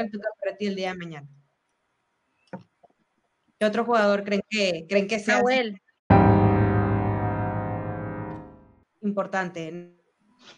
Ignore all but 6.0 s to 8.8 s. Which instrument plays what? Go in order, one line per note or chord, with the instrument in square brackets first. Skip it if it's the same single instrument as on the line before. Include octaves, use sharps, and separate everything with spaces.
[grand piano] D#1 A1 G#2 G3 G5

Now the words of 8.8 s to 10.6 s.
importante?